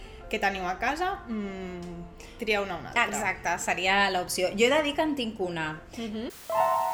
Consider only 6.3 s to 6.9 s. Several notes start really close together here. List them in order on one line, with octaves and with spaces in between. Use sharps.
E5 C6 A5 A#5 F#5